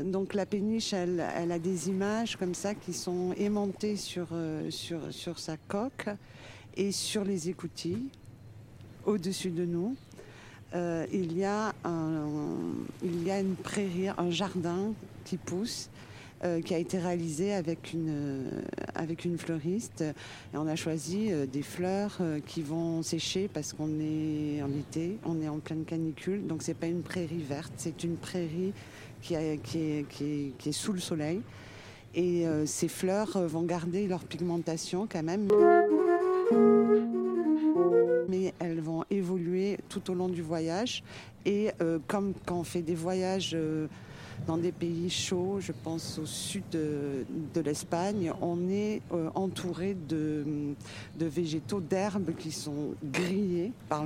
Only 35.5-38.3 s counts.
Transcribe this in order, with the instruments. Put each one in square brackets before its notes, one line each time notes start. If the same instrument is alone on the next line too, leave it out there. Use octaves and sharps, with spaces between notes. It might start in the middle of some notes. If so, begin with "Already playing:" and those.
Already playing: [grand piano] G#3
[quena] F4
D#4
F#4
F4
F#4
A#4
[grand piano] A#3 [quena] G#4
[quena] F#4
F#4
F4
D#4
D#4
[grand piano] F3 [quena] F#4
[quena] A#4
B4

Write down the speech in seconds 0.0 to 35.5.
donc la péniche, elle, a des images comme ça qui sont aimantées sur, euh, sa coque et sur les écoutilles au-dessus de nous. Euh, il, y a un, une prairie, un jardin qui pousse qui a été réalisé avec une, avec une fleuriste. Et on a choisi des fleurs qui vont sécher parce qu'on est en été, on est en pleine canicule. Donc c'est pas une prairie verte, c'est une prairie qui, est, sous le soleil. Et euh, ces fleurs euh, vont garder leur pigmentation quand même,